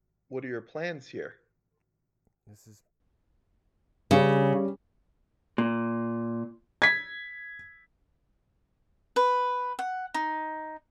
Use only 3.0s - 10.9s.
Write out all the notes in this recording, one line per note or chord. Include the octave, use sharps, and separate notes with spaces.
C#3 G3 C#4
A#2
G#6 B6
B4
F#5
D#4